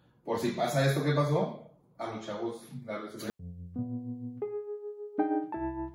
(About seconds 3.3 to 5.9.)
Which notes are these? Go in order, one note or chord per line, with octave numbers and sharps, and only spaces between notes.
F2
A#2 B3
G#4
D4 D#4 G#4 G5
C2 E4 A5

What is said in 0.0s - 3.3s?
por si pasa esto que pasó, a los chavos darles su.